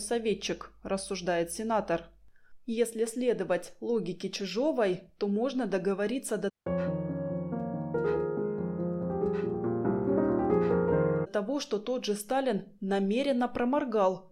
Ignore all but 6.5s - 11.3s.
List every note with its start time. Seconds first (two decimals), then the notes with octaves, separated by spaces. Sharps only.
6.66 F2 C#5
6.87 D#3
7.09 C#4
7.30 F2
7.52 A#3
7.73 D#3
7.94 F3 A#4
8.04 G#4
8.14 F3 A#4
8.37 G#3
8.58 F2
8.78 F3
9.01 F2
9.10 G4
9.21 G3 G#4
9.43 A#2
9.54 G4
9.64 A#2
9.85 C2
10.07 G3 C#4
10.18 D#4
10.28 A#2 F4
10.39 G4
10.50 F2 G#4
10.70 F2 A#4
10.88 A#4
10.92 D#3 C5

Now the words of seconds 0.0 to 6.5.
советчик, рассуждает сенатор. Если следовать логике Чижовой, то можно договориться до